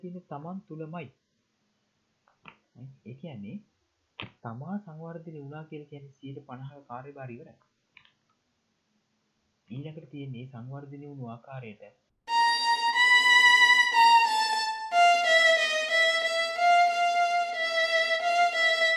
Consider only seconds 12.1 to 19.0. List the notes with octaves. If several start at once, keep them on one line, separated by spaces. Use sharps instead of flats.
A#5
B5
A#5
A5
F5
E5
D#5
E5
E5
F5
F5
E5
F5
E5